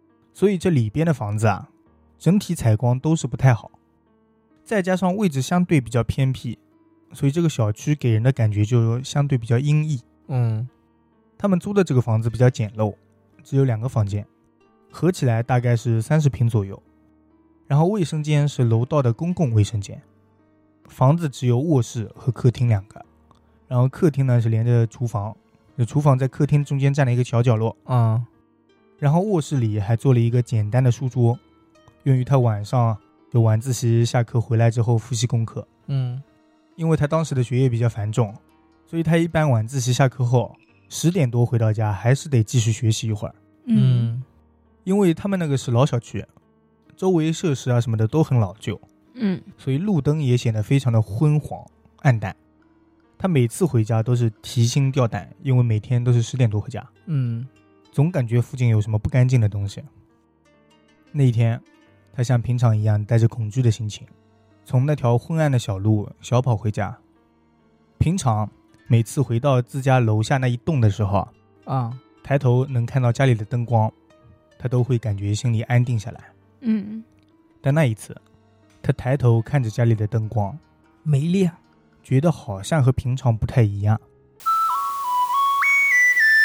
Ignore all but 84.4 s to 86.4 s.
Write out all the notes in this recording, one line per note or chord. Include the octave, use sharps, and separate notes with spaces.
E6
B5
C#6
B5
B5
C#6
C#7
B6
B6
A6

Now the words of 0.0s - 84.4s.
所以这里边的房子啊，整体采光都是不太好，再加上位置相对比较偏僻，所以这个小区给人的感觉就相对比较阴翳。嗯。他们租的这个房子比较简陋，只有两个房间，合起来大概是三十平左右。然后卫生间是楼道的公共卫生间，房子只有卧室和客厅两个，然后客厅呢是连着厨房，这厨房在客厅中间占了一个小角落，啊。然后卧室里还做了一个简单的书桌，用于他晚上就晚自习下课回来之后复习功课。嗯。因为他当时的学业比较繁重，所以他一般晚自习下课后十点多回到家，还是得继续学习一会儿。嗯。嗯。因为他们那个是老小区，周围设施啊什么的都很老旧，嗯所以路灯也显得非常的昏黄暗淡。他每次回家都是提心吊胆，因为每天都是十点多回家，嗯总感觉附近有什么不干净的东西。那一天，他像平常一样带着恐惧的心情，从那条昏暗的小路小跑回家。平常每次回到自家楼下那一栋的时候啊，啊抬头能看到家里的灯光，他都会感觉心里安定下来。嗯但那一次，他抬头看着家里的灯光，没亮。觉得好像和平常不太一样，